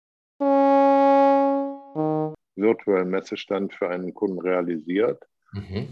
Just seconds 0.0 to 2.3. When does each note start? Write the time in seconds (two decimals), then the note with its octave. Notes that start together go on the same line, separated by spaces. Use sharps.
0.42 C#4
1.95 D#3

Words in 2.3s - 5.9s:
virtuellen Messestand für einen Kunden realisiert. Mhm.